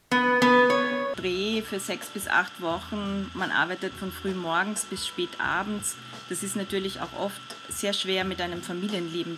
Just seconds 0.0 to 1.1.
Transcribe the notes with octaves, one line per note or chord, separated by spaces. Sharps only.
B3
B3
C#5